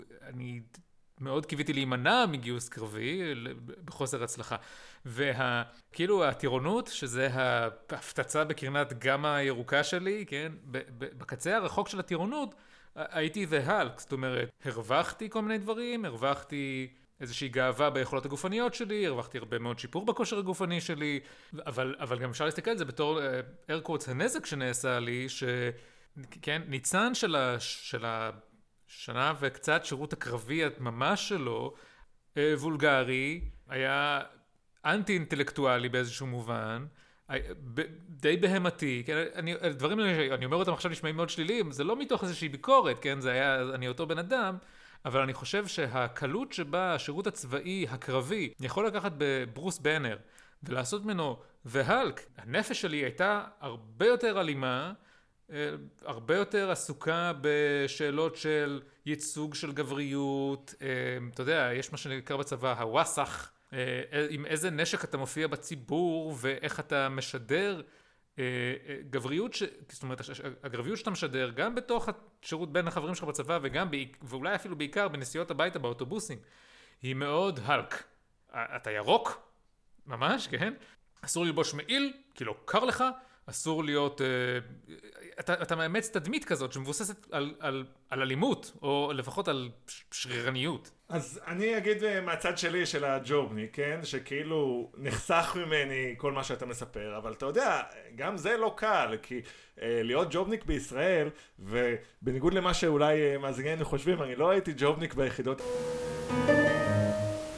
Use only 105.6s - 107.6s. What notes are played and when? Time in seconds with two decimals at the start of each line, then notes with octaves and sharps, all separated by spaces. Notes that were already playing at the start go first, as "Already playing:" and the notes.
Already playing: B3 B4
105.74 D#2
106.01 D#2
106.29 D#2 B3 B4
106.48 D4 D5
106.57 D3
106.67 D#4 D#5
106.85 G#2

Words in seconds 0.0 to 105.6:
אני מאוד קיוויתי להימנע מגיוס קרבי, בחוסר הצלחה. וכאילו הטירונות, שזה ההפצצה בקרנת גמא הירוקה שלי, כן, בקצה הרחוק של הטירונות, הייתי the hulk, זאת אומרת, הרווחתי כל מיני דברים, הרווחתי איזושהי גאווה ביכולות הגופניות שלי, הרווחתי הרבה מאוד שיפור בכושר הגופני שלי, אבל, אבל גם אפשר להסתכל על זה בתור ארקורטס הנזק שנעשה לי, שכן, ניצן של, ה, השנה וקצת שירות הקרבי ממש שלו, אה, וולגרי, היה אנטי אינטלקטואלי באיזשהו מובן. די בהמתי, כן, אני, דברים, אני אומר אותם עכשיו נשמעים מאוד שליליים, זה לא מתוך איזושהי ביקורת, כן, זה היה, אני אותו בן אדם, אבל אני חושב שהקלות שבה השירות הצבאי הקרבי יכול לקחת בברוס בנר ולעשות ממנו והלק, הנפש שלי הייתה הרבה יותר אלימה, אה, הרבה יותר עסוקה בשאלות של ייצוג של גבריות, אה, אתה יודע, יש מה שנקרא בצבא הוואסאח, אה, עם איזה נשק אתה מופיע בציבור ואיך אתה משדר גבריות, ש... זאת אומרת, הגבריות שאתה משדר, גם בתוך השירות בין החברים שלך בצבא, וגם, ואולי אפילו בעיקר בנסיעות הביתה באוטובוסים, היא מאוד הלק. אתה ירוק? ממש, כן? אסור ללבוש מעיל, כי לא קר לך, אסור להיות... Uh, אתה, אתה מאמץ תדמית כזאת שמבוססת על, על, על אלימות, או לפחות על שרירניות. אז אני אגיד אה, מהצד שלי של הג'ובניק, כן? שכאילו נחסך ממני כל מה שאתה מספר, אבל אתה יודע, גם זה לא קל, כי אה, להיות ג'ובניק בישראל, ובניגוד למה שאולי אה, מאזיננו חושבים, אני לא הייתי ג'ובניק ביחידות